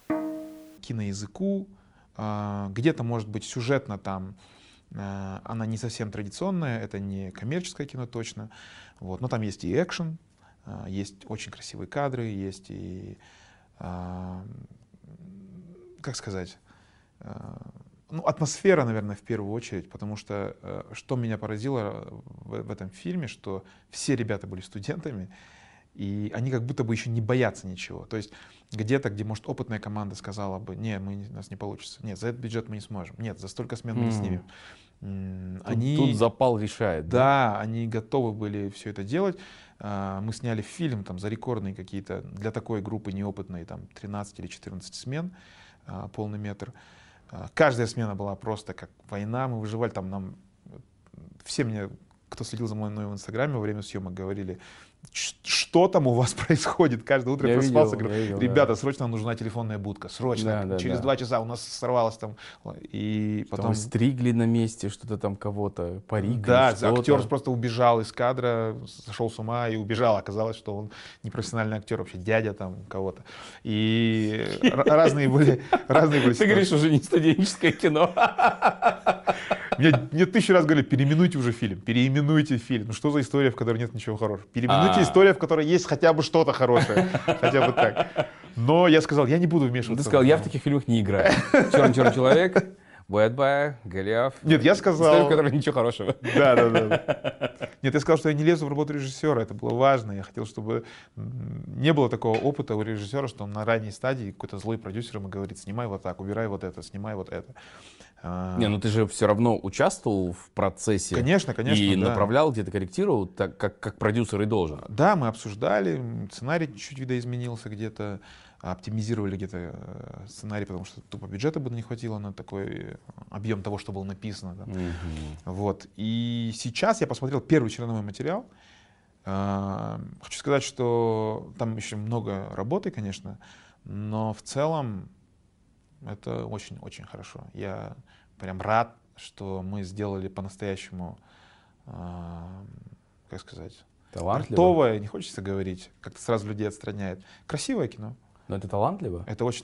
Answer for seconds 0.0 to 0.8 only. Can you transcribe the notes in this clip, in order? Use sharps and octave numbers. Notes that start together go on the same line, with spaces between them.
D#4